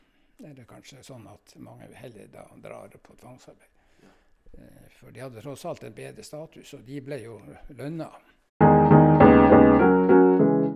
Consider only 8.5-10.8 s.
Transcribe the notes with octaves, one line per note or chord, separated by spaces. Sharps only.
E2 D#3 G#3 D#4 G#4
E2 D#3 G#3 D#4 G#4
D#2 C#3 G#3 B3 D#4
D#2 C#3 G#3 B3 D#4
F#3 C#4 F#4 A#4
F#3 C#4 F#4 A#4
C#3 E3 G#3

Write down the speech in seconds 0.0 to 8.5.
er det kanskje sånn at mange heller da drar på tvangsarbeid. Eh, for de hadde tross alt en bedre status, og de ble jo lønna